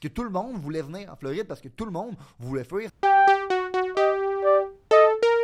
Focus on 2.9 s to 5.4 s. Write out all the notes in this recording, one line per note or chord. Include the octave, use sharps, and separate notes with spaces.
G4 G5
G4
F#4
F#4
G4 D#5
D5
A4 D#5
A#4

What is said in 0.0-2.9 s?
que tout le monde voulait venir en Floride, parce que tout le monde voulait fuir